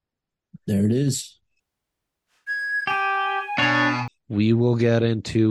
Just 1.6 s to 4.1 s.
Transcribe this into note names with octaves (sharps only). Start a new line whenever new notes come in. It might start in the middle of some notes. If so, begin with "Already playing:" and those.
G#6
G4 G#5
B2 D4 C#5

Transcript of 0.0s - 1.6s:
There it is.